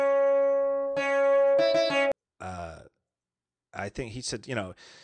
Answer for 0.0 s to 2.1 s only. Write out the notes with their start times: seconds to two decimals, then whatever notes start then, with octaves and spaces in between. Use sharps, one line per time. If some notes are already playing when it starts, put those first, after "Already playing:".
Already playing: C#4
0.96 C#4
1.59 E4
1.74 E4
1.90 C#4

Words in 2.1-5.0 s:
uh, I think he said, you know,